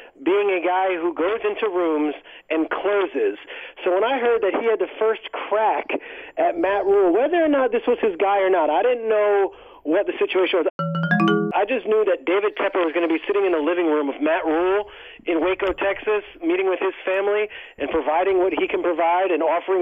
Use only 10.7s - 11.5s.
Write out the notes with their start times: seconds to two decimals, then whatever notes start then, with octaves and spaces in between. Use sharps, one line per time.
10.79 E3
10.95 E3
11.03 F3
11.11 G#3
11.20 E4
11.28 G#4